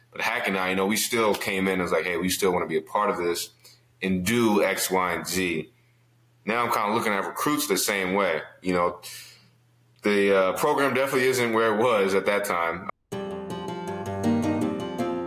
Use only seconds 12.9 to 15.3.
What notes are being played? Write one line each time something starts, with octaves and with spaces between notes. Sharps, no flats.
F2 G3
F2
F3
F3
G2
G2
D#3 A#3
G2 A#3 D#4
F2 G3 C4
F3
F2 C4 F4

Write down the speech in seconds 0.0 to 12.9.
But Hack and I, you know, we still came in as like, hey, we still want to be a part of this and do X, Y, and Z. Now I'm kind of looking at recruits the same way. You know, the uh, program definitely isn't where it was at that time.